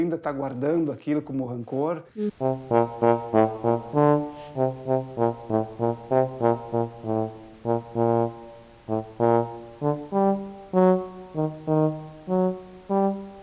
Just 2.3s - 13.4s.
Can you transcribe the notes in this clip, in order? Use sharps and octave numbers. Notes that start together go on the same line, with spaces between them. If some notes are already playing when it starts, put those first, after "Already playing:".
C3
A#2
A#2
A2
A#2
D3
C3
C3
A#2
A2
A#2
C3
A#2
A#2
A2
A#2
A#2
A2
A#2
D3
G3
F#3
D#3
D#3
F#3
G3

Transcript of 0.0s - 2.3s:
ainda tá guardando aquilo como rancor,